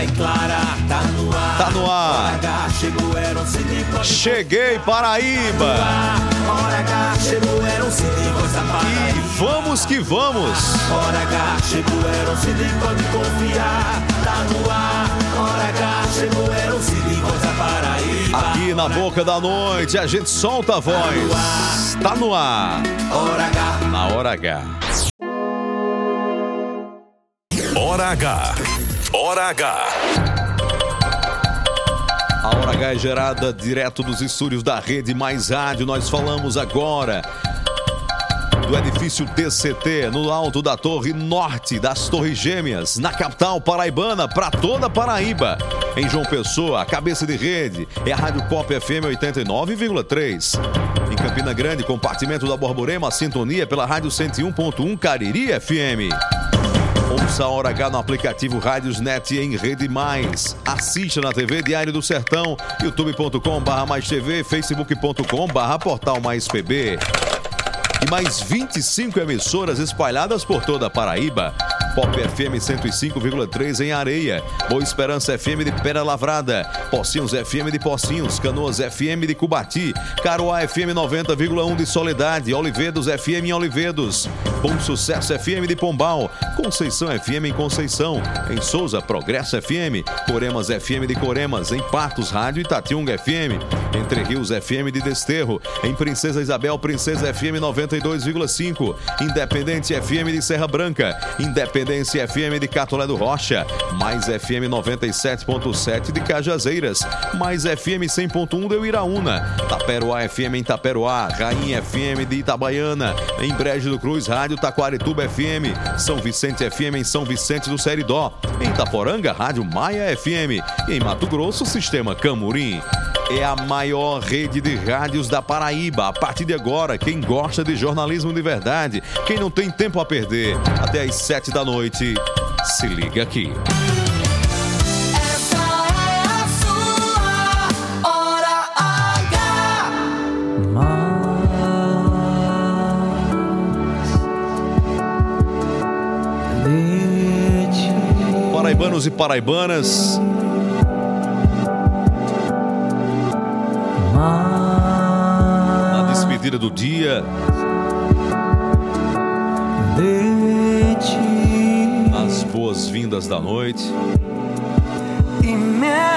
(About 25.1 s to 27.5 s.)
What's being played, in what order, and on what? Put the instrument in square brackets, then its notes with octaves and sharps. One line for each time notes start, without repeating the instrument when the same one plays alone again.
[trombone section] G#3 [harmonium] B3 [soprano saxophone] F4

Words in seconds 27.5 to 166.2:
Hora H. Hora H. A hora H é gerada direto dos estúdios da Rede Mais Rádio. Nós falamos agora do edifício DCT, no alto da Torre Norte das Torres Gêmeas, na capital paraibana, para toda Paraíba. Em João Pessoa, a cabeça de rede é a Rádio Pop FM 89,3. Em Campina Grande, compartimento da Borborema, sintonia pela Rádio 101.1 Cariri FM. Ouça a Hora H no aplicativo Rádios Net em Rede Mais. Assista na TV Diário do Sertão, youtube.com barra mais TV, facebook.com barra portal mais PB. E mais 25 emissoras espalhadas por toda a Paraíba. Pop FM 105,3 em Areia, Boa Esperança FM de Pera Lavrada, Pocinhos FM de Pocinhos, Canoas FM de Cubati, Caruá FM 90,1 de Soledade, Olivedos FM em Olivedos, Bom Sucesso FM de Pombal, Conceição FM em Conceição, em Souza Progresso FM, Coremas FM de Coremas, em Patos Rádio Itatiunga FM, Entre Rios FM de Desterro, em Princesa Isabel Princesa FM 92,5, Independente FM de Serra Branca, Independência FM de Catolé do Rocha, Mais FM 97.7 de Cajazeiras, Mais FM 100.1 de Uiraúna, Taperoá FM em Taperoá, Rainha FM de Itabaiana, em Brejo do Cruz Rádio Taquarituba FM, São Vicente FM em São Vicente do Seridó, em Taporanga Rádio Maia FM e em Mato Grosso Sistema Camurim. É a maior rede de rádios da Paraíba. A partir de agora, quem gosta de jornalismo de verdade, quem não tem tempo a perder, até às sete da noite, se liga aqui. Essa é a sua hora H. Paraibanos e paraibanas, despedida do dia, nas boas-vindas da noite.